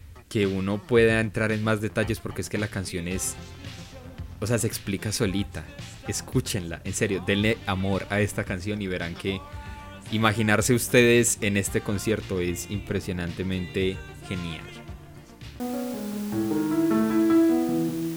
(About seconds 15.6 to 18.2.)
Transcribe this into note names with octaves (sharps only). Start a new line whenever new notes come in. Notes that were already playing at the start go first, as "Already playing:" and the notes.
Already playing: B3
C#4
G#3
G#3
A2
D#3
E4
A3
E4
E4
B3
E3
E3